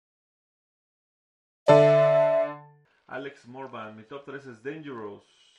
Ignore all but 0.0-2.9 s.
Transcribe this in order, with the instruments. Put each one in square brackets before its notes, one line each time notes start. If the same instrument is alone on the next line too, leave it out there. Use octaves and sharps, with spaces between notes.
[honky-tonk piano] D3 A4 D5 [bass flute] E5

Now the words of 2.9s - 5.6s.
Alex Morvan, mi top 3 es Dangerous.